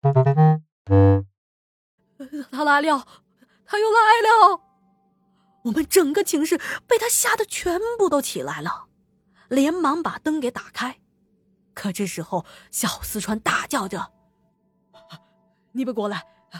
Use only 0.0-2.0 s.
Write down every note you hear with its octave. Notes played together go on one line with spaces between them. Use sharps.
C#3
C3
C#3
D#3
G2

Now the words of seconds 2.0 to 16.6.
她来了，她又来了！”我们整个寝室被他吓得全部都起来了，连忙把灯给打开。可这时候，小四川大叫着：“你们过来，